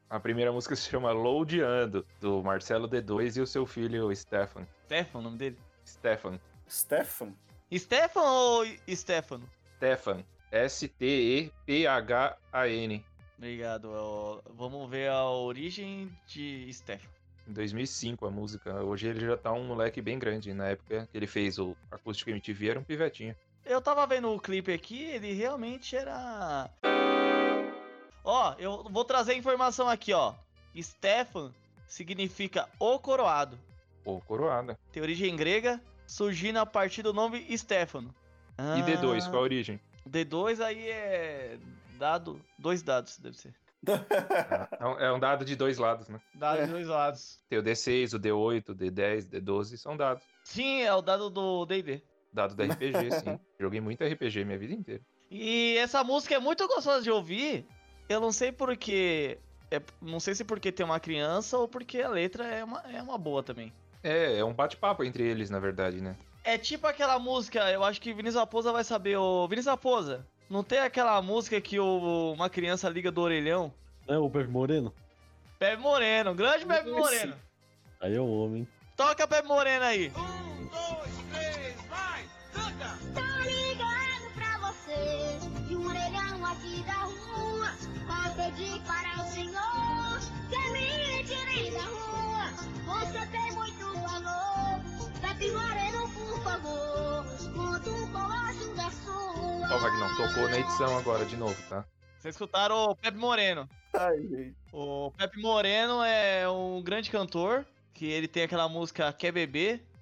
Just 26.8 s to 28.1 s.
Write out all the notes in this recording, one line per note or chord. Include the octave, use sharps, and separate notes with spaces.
G#3 B3 C#4 D#4 G4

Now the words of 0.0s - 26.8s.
A primeira música se chama Loadando, do Marcelo D2 e o seu filho Stefan. Stefan, o nome dele? Stefan. Stefan? Stefan ou Stefano? Stefan. S-T-E-P-H-A-N. Obrigado. ó. Vamos ver a origem de Stefan. Em 2005 a música. Hoje ele já tá um moleque bem grande. Na época que ele fez o Acústico MTV era um pivetinho. Eu tava vendo o clipe aqui, ele realmente era.